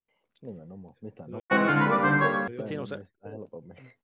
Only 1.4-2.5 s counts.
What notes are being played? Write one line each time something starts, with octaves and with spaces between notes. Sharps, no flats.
E3 G#3 C4 F#4
D3 F4
B4
G3 A#3 D5
D3 C5
G3 A#3 C#5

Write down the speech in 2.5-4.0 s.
nopeammin, Siinä on se- niin helpommin.